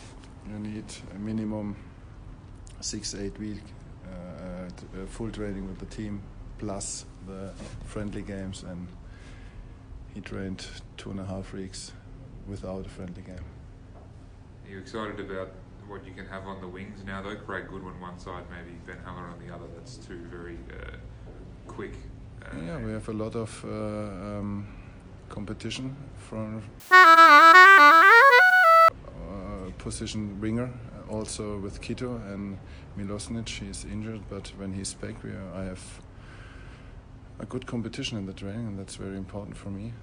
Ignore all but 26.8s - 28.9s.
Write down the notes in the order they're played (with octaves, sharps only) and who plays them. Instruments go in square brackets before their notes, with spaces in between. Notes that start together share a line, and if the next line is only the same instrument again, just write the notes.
[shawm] F#4
E4
E4
D4
E4
F#4
G4
D4
E4
G4
A#4
C#5
B4
F#5
F#5
E5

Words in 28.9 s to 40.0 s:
uh, position winger, also with Kitto and Mileusnic. He's injured, but when he's back, we are, I have a good competition in the training, and that's very important for me.